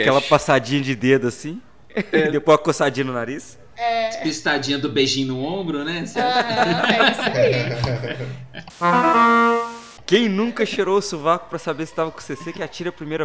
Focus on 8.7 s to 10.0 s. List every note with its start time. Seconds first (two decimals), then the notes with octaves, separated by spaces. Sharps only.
8.82 F3
8.93 B3
9.03 E4
9.14 A#3